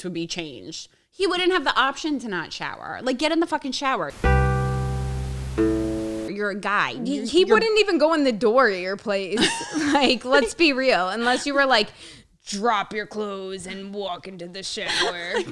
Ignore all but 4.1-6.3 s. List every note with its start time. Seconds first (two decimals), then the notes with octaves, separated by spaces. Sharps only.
4.24 C2 G4 B4
5.58 A2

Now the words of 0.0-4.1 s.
would be changed. He wouldn't have the option to not shower. Like, get in the fucking shower.